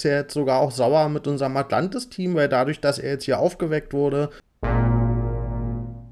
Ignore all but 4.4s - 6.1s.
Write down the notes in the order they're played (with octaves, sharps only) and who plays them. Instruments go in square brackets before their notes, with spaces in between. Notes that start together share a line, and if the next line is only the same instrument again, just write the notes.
[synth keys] G#1 A#2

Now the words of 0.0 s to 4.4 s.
er jetzt sogar auch sauer mit unserem Atlantis-Team, weil dadurch, dass er jetzt hier aufgeweckt wurde,